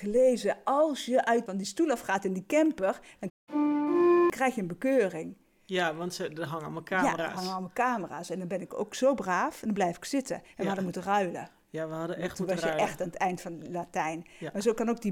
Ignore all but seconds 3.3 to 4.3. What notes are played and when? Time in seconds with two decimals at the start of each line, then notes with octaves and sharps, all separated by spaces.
3.51 D4
3.91 F4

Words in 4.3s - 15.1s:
krijg je een bekeuring. Ja, want ze, er hangen allemaal Ja, er camera's. hangen allemaal camera's. En dan ben ik ook zo braaf en dan blijf ik zitten. En we Ja. hadden moeten ruilen. Ja, we hadden echt Toen moeten was je echt aan het eind van Latijn. Ja. Maar zo kan ook die